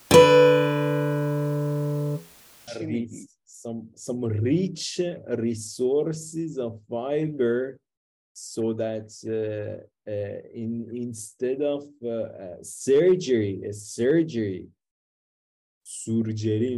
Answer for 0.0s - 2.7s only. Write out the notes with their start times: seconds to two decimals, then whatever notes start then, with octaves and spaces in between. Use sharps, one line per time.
0.11 D3 B4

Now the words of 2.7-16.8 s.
چی میگی؟ some, some rich resources of fiber so that uh, uh, in, instead of uh, uh, surgery, a surgery, surgery